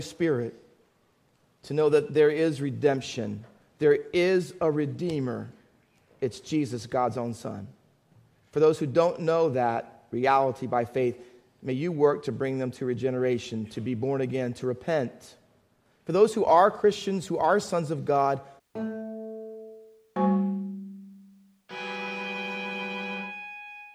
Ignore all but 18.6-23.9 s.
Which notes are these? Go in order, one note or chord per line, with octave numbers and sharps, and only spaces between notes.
A3
G3 A3 F#4 C5 G#5 C#6
F#3 G3 B4 G5 G#5